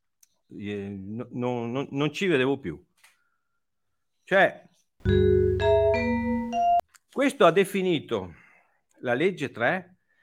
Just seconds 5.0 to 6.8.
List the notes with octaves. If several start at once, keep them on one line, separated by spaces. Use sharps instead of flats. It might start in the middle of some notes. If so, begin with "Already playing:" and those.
D2 G2 F#4 G#4
G#4 E5 A#5
A#3 B4 A#5
F5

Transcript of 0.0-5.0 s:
no, no, non ci vedevo più. Cioè,